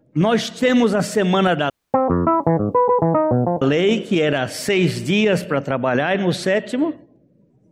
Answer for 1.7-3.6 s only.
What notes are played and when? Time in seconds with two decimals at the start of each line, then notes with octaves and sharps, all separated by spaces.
1.94 C4
2.10 F2
2.27 E4
2.47 E3
2.59 G#2
2.75 B4
2.89 B4
3.02 E3
3.14 D#4
3.31 B2
3.47 F3